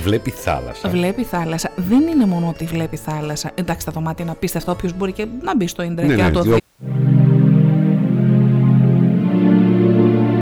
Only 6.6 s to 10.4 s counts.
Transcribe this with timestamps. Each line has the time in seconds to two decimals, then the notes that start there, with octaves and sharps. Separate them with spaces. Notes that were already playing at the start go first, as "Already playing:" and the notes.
6.78 C3 D#3 G3
7.90 C3 F3 G#3
9.02 A#2 F#3 A3 D4 F4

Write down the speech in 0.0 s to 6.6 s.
Βλέπει θάλασσα. Βλέπει θάλασσα. Δεν είναι μόνο ότι βλέπει θάλασσα. Εντάξει, τα δωμάτια είναι απίστευτο. Όποιος μπορεί και να μπει στο ίντερνετ ναι, και να το δει.